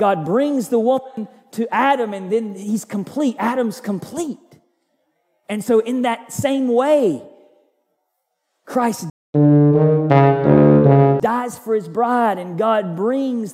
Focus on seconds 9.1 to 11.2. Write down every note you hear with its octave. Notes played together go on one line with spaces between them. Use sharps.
D3
D#3
C#3
D2
C#3